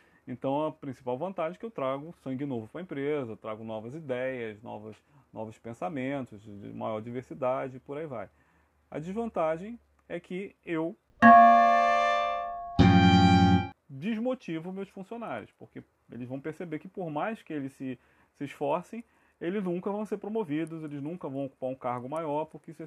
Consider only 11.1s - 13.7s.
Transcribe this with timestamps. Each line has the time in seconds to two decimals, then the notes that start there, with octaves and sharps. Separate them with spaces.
11.22 A#3 C5 D5 F5 A5 C#6 G#6
12.79 F#2 A2 F3 C#4 G5